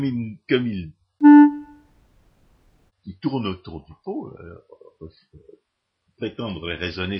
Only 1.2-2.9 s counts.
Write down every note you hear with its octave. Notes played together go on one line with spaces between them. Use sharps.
D4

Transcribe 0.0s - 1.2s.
ils, comme ils,